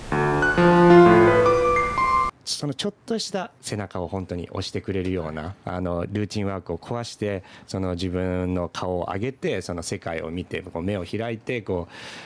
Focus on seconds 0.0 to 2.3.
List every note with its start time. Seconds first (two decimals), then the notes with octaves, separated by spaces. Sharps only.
0.12 D2
0.42 F#6
0.57 F3
0.90 F4
1.06 A2
1.27 B4
1.46 D6
1.76 C7
1.98 C6